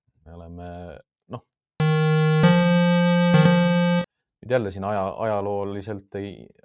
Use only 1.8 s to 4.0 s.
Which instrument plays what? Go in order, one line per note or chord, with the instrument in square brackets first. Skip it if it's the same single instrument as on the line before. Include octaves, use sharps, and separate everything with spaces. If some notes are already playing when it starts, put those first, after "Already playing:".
Already playing: [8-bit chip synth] D#3
F3
D#3
F3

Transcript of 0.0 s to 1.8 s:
me oleme, noh,